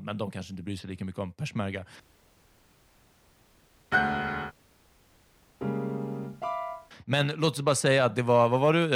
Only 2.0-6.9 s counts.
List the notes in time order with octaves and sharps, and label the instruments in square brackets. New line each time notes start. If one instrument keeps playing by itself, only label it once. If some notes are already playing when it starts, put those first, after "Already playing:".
[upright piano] E1 D2 F#5 F#6 G6
[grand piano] C#3 G3 G#3 A#3
E5 F5 B5 D6